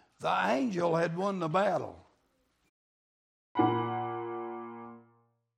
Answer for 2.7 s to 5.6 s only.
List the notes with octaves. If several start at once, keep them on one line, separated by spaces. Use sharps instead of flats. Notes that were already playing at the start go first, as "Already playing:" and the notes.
A#2 F#5 B5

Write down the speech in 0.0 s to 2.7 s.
the angel had won the battle,